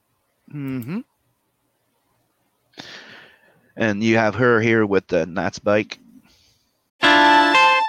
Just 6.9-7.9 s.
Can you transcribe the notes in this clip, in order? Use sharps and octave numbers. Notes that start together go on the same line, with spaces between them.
D4 E4 F4 A5
C5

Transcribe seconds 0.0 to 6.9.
Mm-hmm. And you have her here with the Nat's bike.